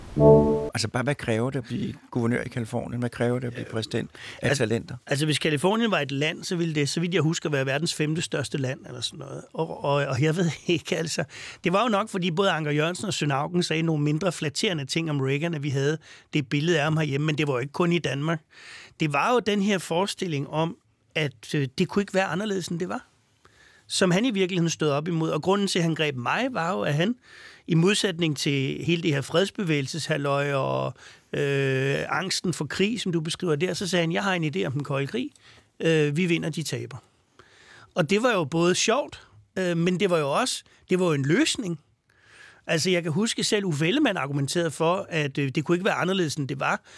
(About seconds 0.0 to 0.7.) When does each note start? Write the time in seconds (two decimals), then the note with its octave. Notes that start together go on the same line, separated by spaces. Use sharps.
0.15 D2 D3 A3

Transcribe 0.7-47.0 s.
Altså bare, hvad kræver det at blive guvernør i Kalifornien? Hvad kræver det at blive præsident af altså, talenter? Altså hvis Kalifornien var et land, så ville det, så vidt jeg husker, være verdens femte største land, eller sådan noget. Og, og, og jeg ved ikke, altså... Det var jo nok, fordi både Anker Jørgensen og Søn Augen sagde nogle mindre flatterende ting om Reagan, at vi havde det billede af ham herhjemme, men det var jo ikke kun i Danmark. Det var jo den her forestilling om, at øh, det kunne ikke være anderledes, end det var som han i virkeligheden stod op imod. Og grunden til, at han greb mig, var jo, at han, i modsætning til hele det her fredsbevægelseshalløj og øh, angsten for krig, som du beskriver der, så sagde han, jeg har en idé om den kolde krig. Øh, vi vinder, de taber. Og det var jo både sjovt, øh, men det var jo også det var jo en løsning. Altså, jeg kan huske selv, Uffe Ellemann argumenterede for, at øh, det kunne ikke være anderledes, end det var.